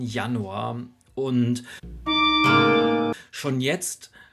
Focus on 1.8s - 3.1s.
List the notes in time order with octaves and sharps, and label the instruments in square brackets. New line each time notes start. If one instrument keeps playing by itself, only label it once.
[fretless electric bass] A#1
[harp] D#4 [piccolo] D6
[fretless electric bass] A2 C#3 [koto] G#3 A#3 A4 [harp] B3